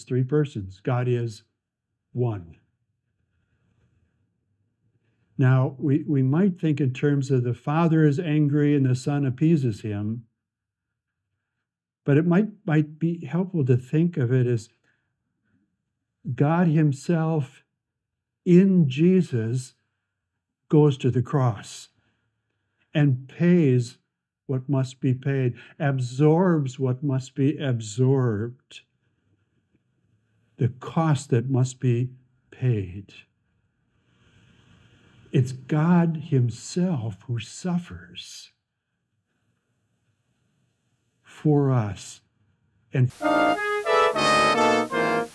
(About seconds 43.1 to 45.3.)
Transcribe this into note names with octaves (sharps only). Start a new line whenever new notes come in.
A1 D4 D#4 F5
G#4
G#4 A4 B4 D5 E5
G#1 D2 D3 A3 C#4 D#5
B2 A#3 D#4 A4
G#1 E3 A#3 F4 C5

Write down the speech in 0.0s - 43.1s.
three persons. God is one. Now, we, we might think in terms of the Father is angry and the Son appeases him, but it might, might be helpful to think of it as God Himself in Jesus goes to the cross and pays what must be paid, absorbs what must be absorbed, the cost that must be paid. It's God Himself who suffers for us and